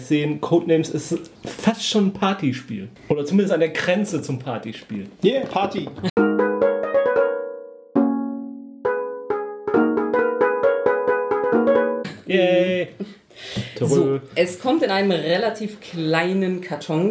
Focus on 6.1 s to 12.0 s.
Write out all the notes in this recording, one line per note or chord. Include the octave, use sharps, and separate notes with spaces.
G#3 D#4 F#4 A#4
G#4 B4
A#4 C#5
D#5
C#5
B4
A#4 C#5
A#3 C#4 F#4
G#4 B4
G#4
G#4
A#3 D#4 F#4 A#4
G#4
B4
A#4
G#4 B4
A#4 C#5
G#4 B4
G#4 B4
G#4
B4
A#3 D#4 F#4 A#4
C#5
G#4 B4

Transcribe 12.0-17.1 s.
Yay! so. Es kommt in einem relativ kleinen Karton